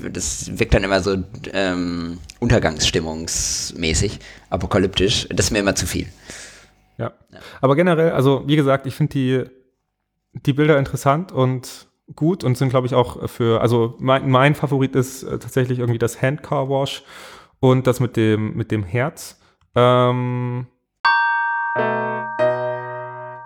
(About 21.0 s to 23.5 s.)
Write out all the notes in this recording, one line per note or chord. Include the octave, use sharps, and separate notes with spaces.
A#5 C#6 D6 G6
B2 A3
B2 D#5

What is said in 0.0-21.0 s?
das wirkt dann immer so ähm, untergangsstimmungsmäßig, apokalyptisch. Das ist mir immer zu viel. Ja. ja. Aber generell, also wie gesagt, ich finde die, die Bilder interessant und gut und sind, glaube ich, auch für, also mein, mein Favorit ist äh, tatsächlich irgendwie das Hand Car Wash und das mit dem, mit dem Herz. Ähm,